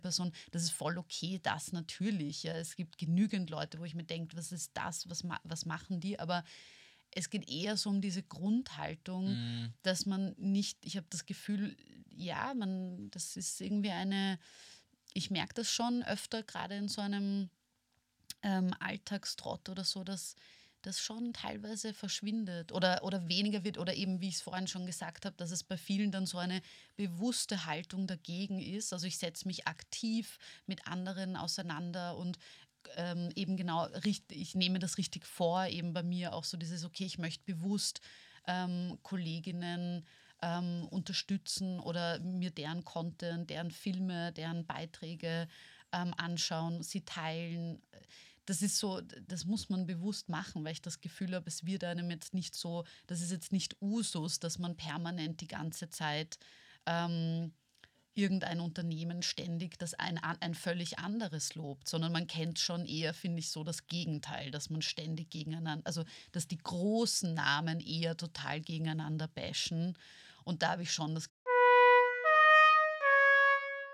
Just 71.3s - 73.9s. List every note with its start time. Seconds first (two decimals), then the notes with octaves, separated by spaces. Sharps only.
71.49 B4
72.26 D#5
73.03 C#5